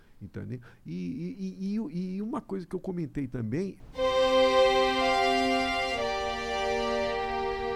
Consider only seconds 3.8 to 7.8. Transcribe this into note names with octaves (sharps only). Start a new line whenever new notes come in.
C4 G4 C5
F5
A#3 G4 D5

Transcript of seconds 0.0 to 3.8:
entendeu? E, e, e, e- uma coisa que eu comentei também